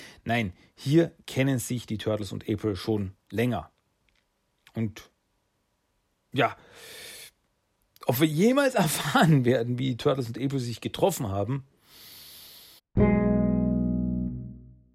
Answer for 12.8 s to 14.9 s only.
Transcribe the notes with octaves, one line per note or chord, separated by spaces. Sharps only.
B1 B2 F#3 G#3